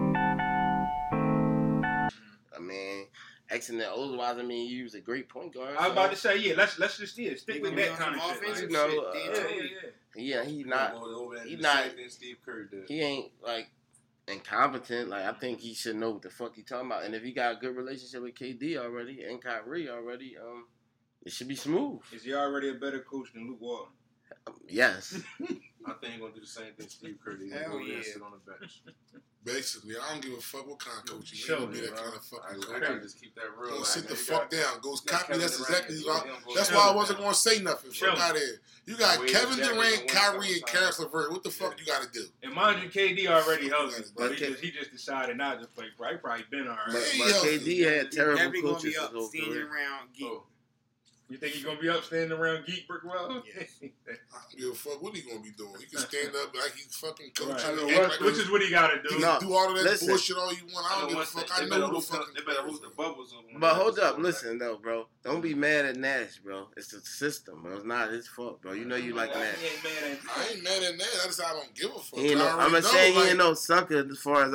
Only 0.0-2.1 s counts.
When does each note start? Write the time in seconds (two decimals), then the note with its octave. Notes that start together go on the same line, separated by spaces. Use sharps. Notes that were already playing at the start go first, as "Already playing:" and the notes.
Already playing: D#3 G3 C4
0.15 F#5 A5
0.39 F#5 A5
1.12 D#3 A3 C4
1.83 F#5 A5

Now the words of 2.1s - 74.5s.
Mm-hmm. I mean, X and the otherwise, I mean, he was a great point guard. I was about to say, yeah, let's let's just yeah, stick They with that kind of some shit. offensive Like, You know, uh, yeah, Tony. yeah, yeah. yeah, he not, Going over there and he not- same thing Steve Kerr did. he ain't like incompetent. Like I think he should know what the fuck he talking about. And if he got a good relationship with KD already and Kyrie already, um, it should be smooth. Is he already a better coach than Luke Walton? Um, yes, I think he's gonna do the same thing Steve Kerr did. Hell gonna go there and yeah. sit on the bench. Basically, I don't give a fuck what kind of coach you Show ain't gonna be me, that bro. kind of I, fucking I coach. gotta just keep that real. Go Like, sit the you fuck got- down. Go you got copy. That's exactly you why. That's why I wasn't now. gonna say nothing. Show Fuck out of here. You got Wade Kevin Durant, Kyrie, and sometimes. Caris LeVert. What the fuck Yeah. you got to do? And mind you, KD already healthy, but he just he just decided not to play. Right, probably been alright. but, but. KD had He's terrible definitely gonna coaches be his up, whole standing career. around. Geek. Oh, You think he's gonna be up standing around Geek Brickwell? Yes. I don't give a fuck what he gonna be doing. He can stand up like he's fucking coaching. Right. and what- like which he's- is what he got to do. You No, do all of that listen. bullshit all you want. I I don't know give a fuck. thing. I know who the fuck. They better players host the bubbles. when But hold up, the- listen though, bro. Don't be mad at Nash, bro. It's the system, bro. It's not his fault, bro. You know you like He Nash. ain't mad at I ain't mad at that. I just I don't give a fuck. Ain't no, I I'm already not know, saying he ain't no sucker as far as